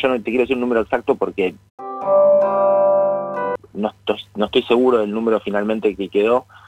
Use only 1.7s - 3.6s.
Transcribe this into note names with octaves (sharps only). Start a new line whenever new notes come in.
C4 G4
D3 G3 G#3 D5
G3 F4 C5 G5
F#2 B4 C5